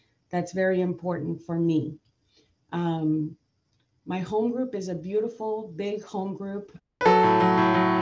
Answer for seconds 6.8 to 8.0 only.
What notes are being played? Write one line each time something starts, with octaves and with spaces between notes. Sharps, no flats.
B4
F#3 A4
A2
F#3
A2
F#3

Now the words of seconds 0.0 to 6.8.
That's very important for me. Um, my home group is a beautiful, big home group.